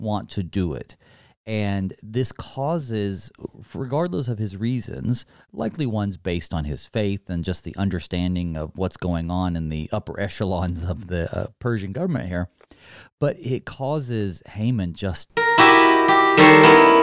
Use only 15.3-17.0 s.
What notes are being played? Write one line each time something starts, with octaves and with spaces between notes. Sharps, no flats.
A#4
E4 F#4 G4 D#5 E5
G4
D#3 G3 A4 A#4 C5 C#5
B3 C#4 E4 A#4